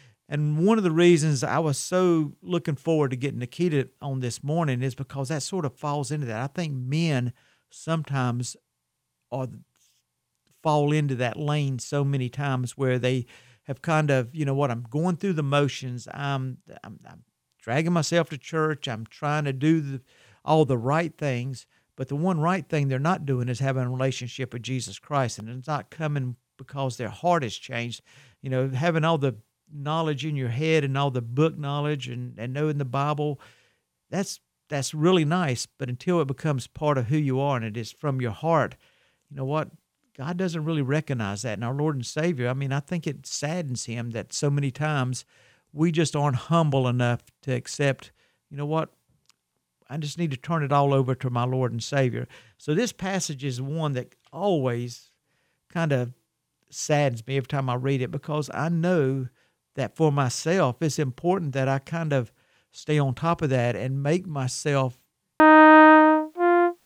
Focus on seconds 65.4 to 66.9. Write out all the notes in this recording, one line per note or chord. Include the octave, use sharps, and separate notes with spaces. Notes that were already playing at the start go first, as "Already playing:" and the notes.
Already playing: D#4
F4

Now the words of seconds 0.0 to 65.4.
And one of the reasons I was so looking forward to getting Nikita on this morning is because that sort of falls into that. I think men sometimes are fall into that lane so many times where they have kind of, you know what, I'm going through the motions. I'm, I'm, I'm dragging myself to church. I'm trying to do the, all the right things. But the one right thing they're not doing is having a relationship with Jesus Christ, and it's not coming because their heart has changed. You know, having all the knowledge in your head and all the book knowledge and, and knowing the Bible, that's that's really nice. But until it becomes part of who you are and it is from your heart, you know what? God doesn't really recognize that. And our Lord and Savior, I mean, I think it saddens him that so many times we just aren't humble enough to accept, you know what? I just need to turn it all over to my Lord and Savior. So this passage is one that always kind of saddens me every time I read it because I know that for myself, it's important that I kind of stay on top of that and make myself